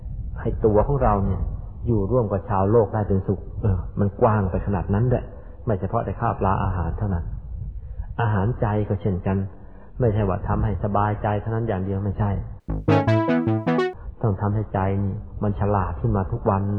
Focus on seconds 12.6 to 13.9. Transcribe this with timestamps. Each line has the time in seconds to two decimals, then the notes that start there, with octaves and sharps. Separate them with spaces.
12.68 G#1
12.88 G#2 D#3 A3 C#4
13.07 A2 E4
13.28 E3 B3
13.47 A2
13.67 E3 B3
13.78 F#4